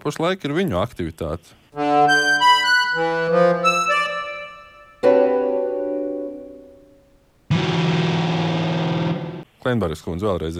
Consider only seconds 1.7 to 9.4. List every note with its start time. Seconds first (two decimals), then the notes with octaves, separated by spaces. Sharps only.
1.75 D3
2.08 G6
2.41 B5
2.64 F#6
2.94 E3
3.30 F3
3.64 E6
3.90 D5
5.03 C4 D4 F#4 G4 B4 C#5
7.51 E3 F#3